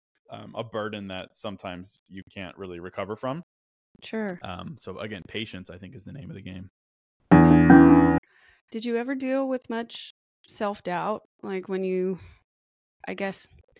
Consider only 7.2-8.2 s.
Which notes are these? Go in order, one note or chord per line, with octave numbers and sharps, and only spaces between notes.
E2 D4
D4
E3 C#4
D4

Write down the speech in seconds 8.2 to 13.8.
did you ever deal with much self-doubt like when you i guess